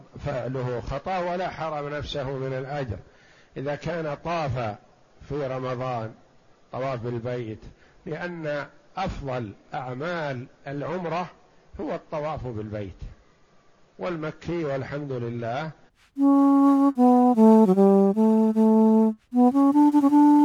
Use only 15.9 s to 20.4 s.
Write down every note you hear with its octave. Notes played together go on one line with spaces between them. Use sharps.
C#4
B3
A3
F#3
G3
A3
A3
B3
C#4
D4
D4
C#4
D4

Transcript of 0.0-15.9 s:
فعله خطأ ولا حرم نفسه من الأجر. إذا كان طاف في رمضان طواف بالبيت لأن أفضل أعمال العمرة هو الطواف بالبيت. والمكي والحمد لله